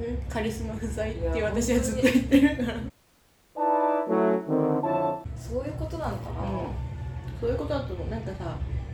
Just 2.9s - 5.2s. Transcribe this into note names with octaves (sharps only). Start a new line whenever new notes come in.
D#4 E4 B4 D5 A5
F#3 A3 C#4 E4
D3 D#3 C4
F2 D3 E4 C#5 A5